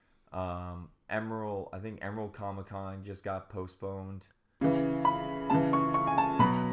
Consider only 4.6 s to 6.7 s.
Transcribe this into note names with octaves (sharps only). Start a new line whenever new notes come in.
C#3 E3
B5
C#3 E3 A5
C#6
C#6
G#5
A5
B2 F#3 B5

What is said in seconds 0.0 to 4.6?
Um, Emerald, I think Emerald Comic Con just got postponed.